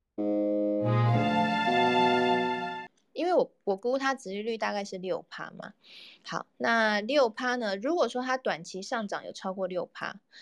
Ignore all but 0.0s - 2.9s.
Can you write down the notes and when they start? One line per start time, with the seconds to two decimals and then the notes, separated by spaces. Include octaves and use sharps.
0.18 G#2
0.83 A#2 G#3
1.13 D2 F5 A5
1.67 B2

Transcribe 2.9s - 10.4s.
因为我我估它殖利率大概是六趴嘛，好，那六趴呢，如果说它短期上涨有超过六趴，